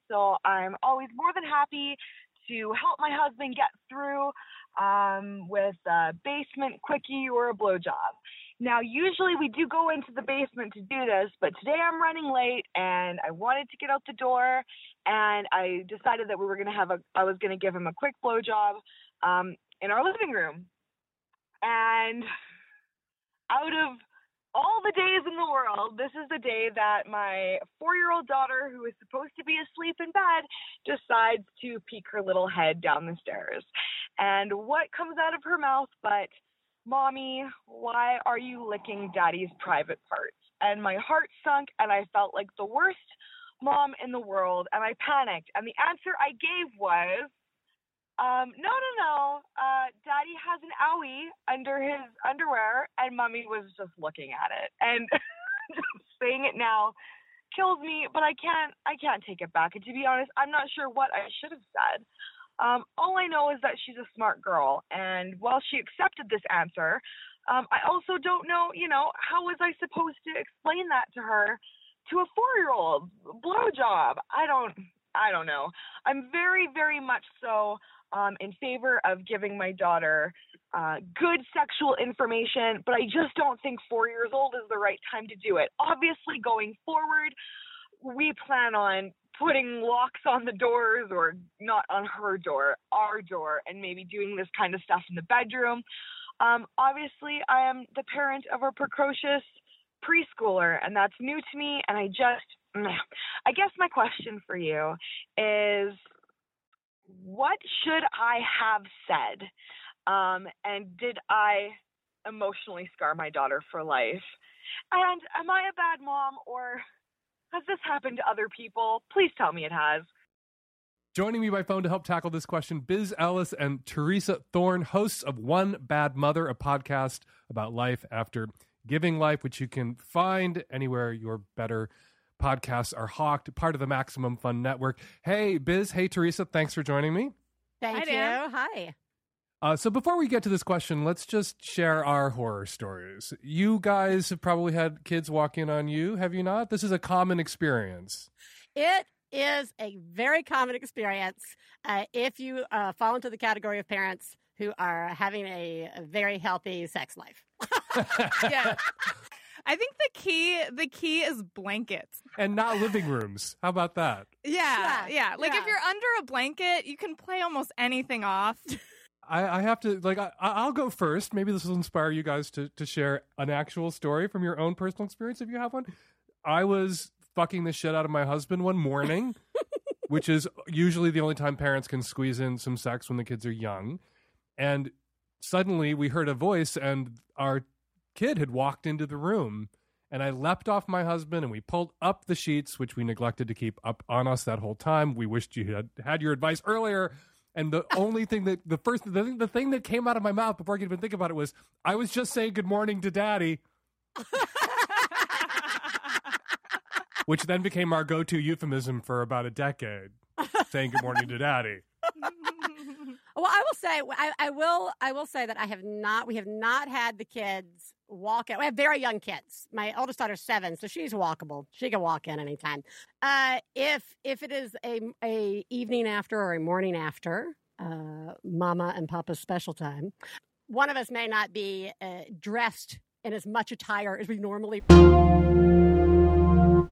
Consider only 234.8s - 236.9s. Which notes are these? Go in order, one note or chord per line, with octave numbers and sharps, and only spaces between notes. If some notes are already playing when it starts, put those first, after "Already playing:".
D#2 F3 F4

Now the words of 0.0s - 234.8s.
So I'm always more than happy to help my husband get through um, with a basement quickie or a blowjob. Now, usually we do go into the basement to do this, but today I'm running late and I wanted to get out the door and I decided that we were going to have a, I was going to give him a quick blowjob um, in our living room. And out of all the days in the world, this is the day that my four year old daughter, who is supposed to be asleep in bed, decides to peek her little head down the stairs. And what comes out of her mouth but, Mommy, why are you licking daddy's private parts? And my heart sunk and I felt like the worst mom in the world and I panicked. And the answer I gave was, um, no, no, no. Uh, daddy has an owie under his underwear and mommy was just looking at it. And saying it now kills me, but I can't, I can't take it back. And to be honest, I'm not sure what I should have said. Um, all I know is that she's a smart girl, and while she accepted this answer, um, I also don't know, you know, how was I supposed to explain that to her, to a four-year-old blowjob? I don't, I don't know. I'm very, very much so um, in favor of giving my daughter uh, good sexual information, but I just don't think four years old is the right time to do it. Obviously, going forward, we plan on putting locks on the doors or not on her door, our door, and maybe doing this kind of stuff in the bedroom. Um, obviously, I am the parent of a precocious preschooler, and that's new to me. And I just, I guess my question for you is what should I have said? Um, and did I emotionally scar my daughter for life? And am I a bad mom or has this happened to other people? Please tell me it has. Joining me by phone to help tackle this question, Biz Ellis and Theresa Thorn, hosts of One Bad Mother, a podcast about life after giving life, which you can find anywhere your better podcasts are hawked, part of the Maximum Fun Network. Hey, Biz. Hey, Theresa. Thanks for joining me. Thank Hi, you. Dan. Hi. Uh, so before we get to this question, let's just share our horror stories. You guys have probably had kids walk in on you, have you not? This is a common experience. It is a very common experience uh, if you uh, fall into the category of parents who are having a, a very healthy sex life. yeah. I think the key the key is blankets. And not living rooms. How about that? Yeah, yeah. Yeah, Like yeah. if you're under a blanket, you can play almost anything off. I, I have to like I, I'll go first. Maybe this will inspire you guys to to share an actual story from your own personal experience if you have one. I was fucking the shit out of my husband one morning, which is usually the only time parents can squeeze in some sex when the kids are young. And suddenly we heard a voice, and our kid had walked into the room. And I leapt off my husband, and we pulled up the sheets, which we neglected to keep up on us that whole time. We wished you had had your advice earlier. And the only thing that the first the, thing- the thing that came out of my mouth before I could even think about it was I was just saying good morning to daddy. which then became our go-to euphemism for about a decade, saying good morning to daddy. Well, I will say, I, I will, I will say that I have not, we have not had the kids walk in. We have very young kids. My oldest daughter's seven, so she's walkable. She can walk in anytime. Uh, if, if it is a, a evening after or a morning after, uh, mama and papa's special time, one of us may not be uh, dressed in as much attire as we normally